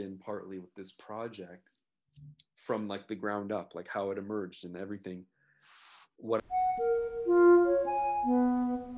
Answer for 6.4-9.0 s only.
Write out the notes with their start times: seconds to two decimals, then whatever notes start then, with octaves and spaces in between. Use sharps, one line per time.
6.51 F#5
6.79 A#4
7.27 F4
7.66 C#5
7.86 G#5
8.24 B3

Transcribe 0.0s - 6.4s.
in partly with this project from like the ground up, like how it emerged and everything, what